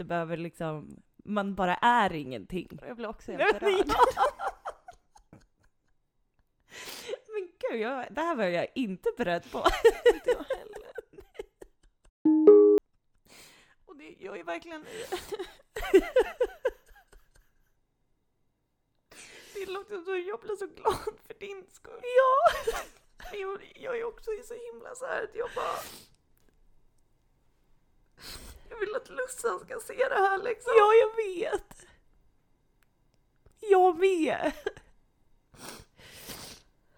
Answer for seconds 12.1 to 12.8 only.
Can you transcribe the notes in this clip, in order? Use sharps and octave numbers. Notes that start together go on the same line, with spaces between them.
D#4
G#4